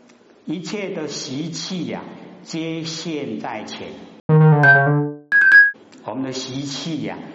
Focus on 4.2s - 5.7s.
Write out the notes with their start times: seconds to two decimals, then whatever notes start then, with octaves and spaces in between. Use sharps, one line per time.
4.29 D#3
4.40 D#3
4.52 D3
4.63 C#3 G6
4.75 C#3
4.86 D3
5.32 G#6
5.41 G6
5.52 G#6